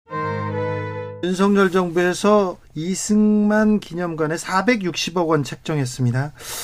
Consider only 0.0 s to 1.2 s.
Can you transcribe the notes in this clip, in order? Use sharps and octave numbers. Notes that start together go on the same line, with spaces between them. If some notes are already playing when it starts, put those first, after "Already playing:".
G#2 D#3 A#4 C5
A4 B4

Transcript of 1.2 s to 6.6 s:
윤석열 정부에서 이승만 기념관에 460억 원 책정했습니다.